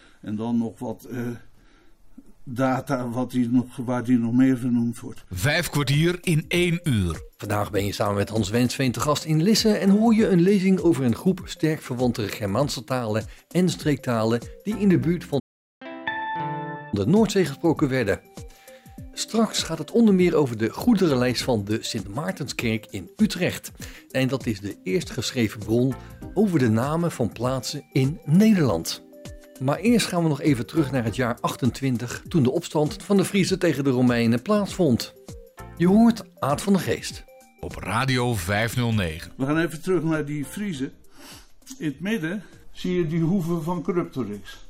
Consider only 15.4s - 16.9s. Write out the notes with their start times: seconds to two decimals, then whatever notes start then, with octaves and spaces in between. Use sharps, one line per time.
15.81 C4 E4
16.07 A5
16.35 D3 E3